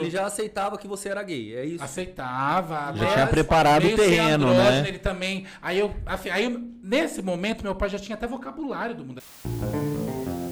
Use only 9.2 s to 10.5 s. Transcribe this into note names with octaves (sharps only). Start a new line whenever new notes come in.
A#1
A#1 G#2
D3
A1
C3
F2